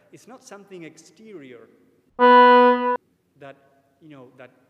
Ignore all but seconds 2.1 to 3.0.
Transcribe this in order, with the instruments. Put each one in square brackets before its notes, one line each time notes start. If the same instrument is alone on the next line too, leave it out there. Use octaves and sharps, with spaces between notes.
[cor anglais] B3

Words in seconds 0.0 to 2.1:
It's not something exterior